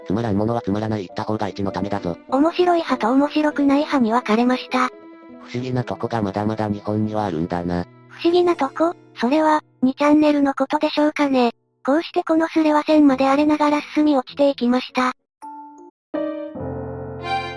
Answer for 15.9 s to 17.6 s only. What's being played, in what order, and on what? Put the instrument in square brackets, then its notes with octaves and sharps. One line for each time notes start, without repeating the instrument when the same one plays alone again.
[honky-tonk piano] D#4 D5
F1 A#1
[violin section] F4 G5